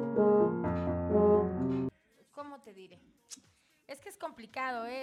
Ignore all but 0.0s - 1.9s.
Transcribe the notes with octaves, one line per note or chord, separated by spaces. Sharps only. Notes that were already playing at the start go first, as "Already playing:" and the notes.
Already playing: C#3 A#3 C#4
G#3 A#3
F3
F2
F2
F#3 G#3
F#3
C3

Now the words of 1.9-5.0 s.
¿cómo te diré? Es que es complicado, ¿eh?